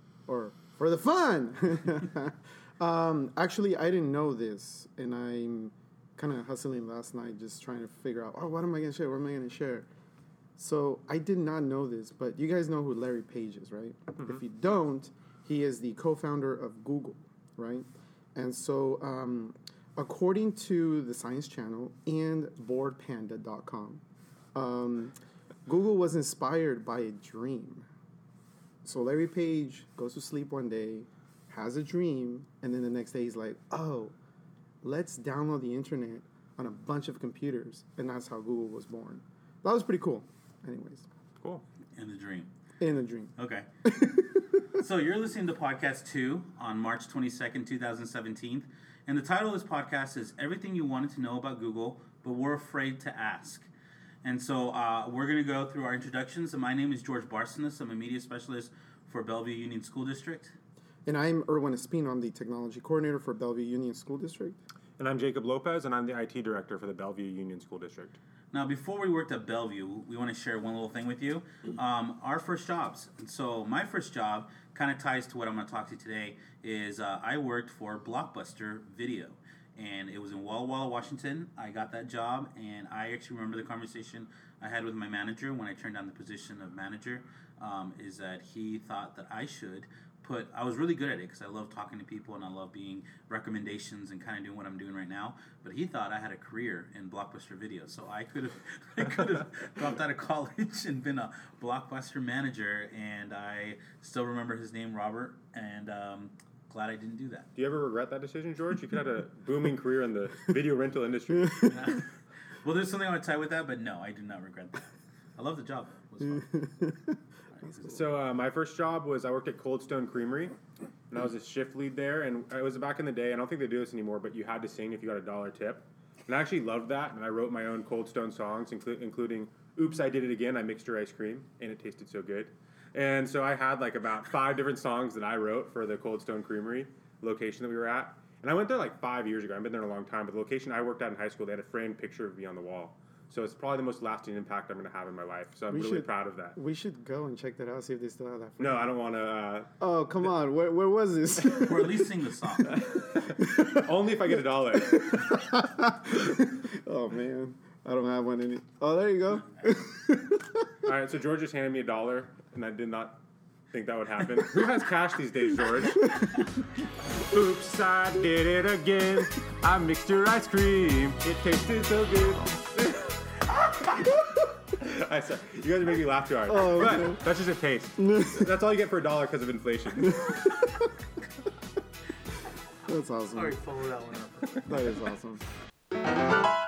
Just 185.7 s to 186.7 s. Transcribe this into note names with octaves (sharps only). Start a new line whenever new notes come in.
F#3 A3
E2 D#3 B3
F2 C3
A1 G3 A4 D6 F6 F#6
E5 G#5 B5 C6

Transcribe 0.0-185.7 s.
or for the fun, um, actually, I didn't know this, and I'm kind of hustling last night, just trying to figure out, oh, what am I gonna share? What am I gonna share? So I did not know this, but you guys know who Larry Page is, right? If you don't, he is the co-founder of Google, right? And so, um, according to the Science Channel and BoredPanda.com, um, Google was inspired by a dream. So Larry Page goes to sleep one day, has a dream, and then the next day he's like, "Oh, let's download the internet on a bunch of computers," and that's how Google was born. That was pretty cool. Anyways, Cool. In the dream. in the dream. Okay. so you're listening to podcast two on March 22nd, 2017. And the title of this podcast is Everything You Wanted to Know About Google, but Were Afraid to Ask. And so uh, we're going to go through our introductions. And my name is George Barsonis. I'm a media specialist for Bellevue Union School District. And I'm Erwin Espino. I'm the technology coordinator for Bellevue Union School District. And I'm Jacob Lopez, and I'm the IT director for the Bellevue Union School District. Now, before we worked at Bellevue, we want to share one little thing with you. Um, our first jobs. And so, my first job kind of ties to what I'm going to talk to you today. Is uh, I worked for Blockbuster Video, and it was in Walla Walla, Washington. I got that job, and I actually remember the conversation I had with my manager when I turned down the position of manager. Um, is that he thought that I should put I was really good at it because I love talking to people and I love being recommendations and kind of doing what I'm doing right now. But he thought I had a career in blockbuster video, so I could have I could have dropped out of college and been a blockbuster manager. And I still remember his name, Robert, and um, glad I didn't do that. Do you ever regret that decision, George? You could have had a booming career in the video rental industry. Well, there's something I want to tie with that, but no, I do not regret that. I love the job. It was fun. So uh, my first job was I worked at Cold Stone Creamery, and I was a shift lead there. And it was back in the day. I don't think they do this anymore, but you had to sing if you got a dollar tip. And I actually loved that. And I wrote my own Cold Stone songs, inclu- including "Oops, I Did It Again." I mixed your ice cream, and it tasted so good. And so I had like about five different songs that I wrote for the Cold Stone Creamery location that we were at. And I went there like five years ago. I've been there a long time. But the location I worked at in high school, they had a framed picture of me on the wall. So it's probably the most lasting impact I'm going to have in my life. So I'm We really should- proud of that. We should go and check that out. See if they still have that. No, I don't want to. Uh, Oh come on! Where, where was this? or at least sing the song. only if I get a dollar. oh man, I don't have one in it. Oh, there you go. All right, so George just handed me a dollar, and I did not think that would happen. Who has cash these days, George? Oops, I did it again. I mixed your ice cream. It tasted so good. I saw, you guys are making me laugh too hard. Oh, but okay. that's just a taste. that's all you get for a dollar because of inflation. That's awesome. All right, follow that one up. That is awesome.